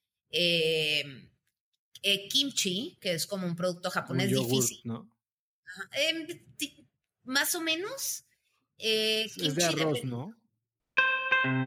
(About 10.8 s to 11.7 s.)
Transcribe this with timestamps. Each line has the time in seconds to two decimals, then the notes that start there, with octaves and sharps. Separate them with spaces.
10.98 C5
11.32 C5
11.44 C3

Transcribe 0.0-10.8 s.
Eh, eh, kimchi, que es como un producto japonés difícil. Em, más o menos. Eh, es de arroz, ¿no?